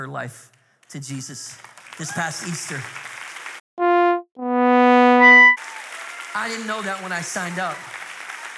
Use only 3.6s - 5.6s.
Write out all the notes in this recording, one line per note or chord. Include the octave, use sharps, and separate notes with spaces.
F4
B3
B5